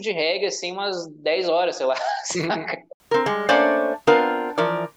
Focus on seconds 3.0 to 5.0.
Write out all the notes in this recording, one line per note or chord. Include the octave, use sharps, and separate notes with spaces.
C4 A#4
G3 G#3
A3 A#3 C#4 D4 C5 D5
B3 C4 D4 F4 A#4 B4
E3 F3 A#4 D5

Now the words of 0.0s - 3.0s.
de reggae, assim, umas 10 horas, sei lá.